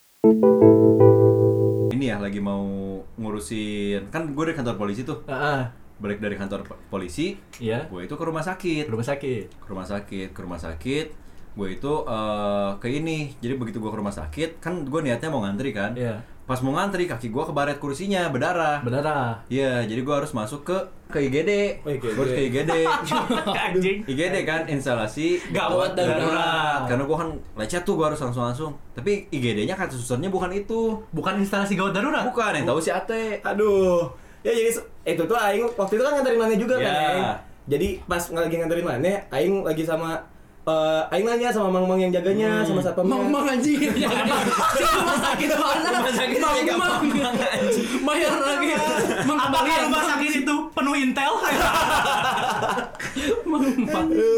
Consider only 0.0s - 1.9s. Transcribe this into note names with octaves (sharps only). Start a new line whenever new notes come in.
A3 E4 A4
G4 B4
A2 E4 A4
A2 G4 B4